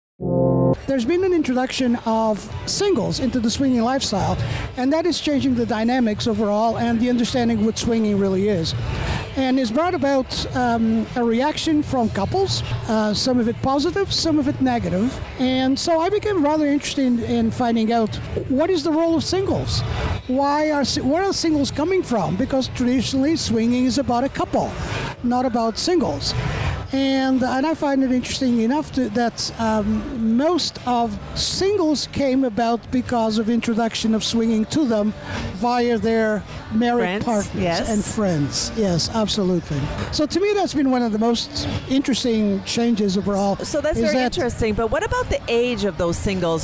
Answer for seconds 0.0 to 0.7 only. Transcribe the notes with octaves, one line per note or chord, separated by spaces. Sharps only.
C2 C3 F3 C4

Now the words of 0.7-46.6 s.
There's been an introduction of singles into the swinging lifestyle, and that is changing the dynamics overall and the understanding of what swinging really is and it's brought about um, a reaction from couples, uh, some of it positive, some of it negative. And so I became rather interested in finding out what is the role of singles? Why are where are singles coming from? Because traditionally swinging is about a couple, not about singles and and I find it interesting enough to, that um, most of singles came about because of introduction of swinging to them via their married friends, partners yes. and friends. Yes, absolutely. So to me, that's been one of the most interesting changes overall. So that's very that interesting. But what about the age of those singles?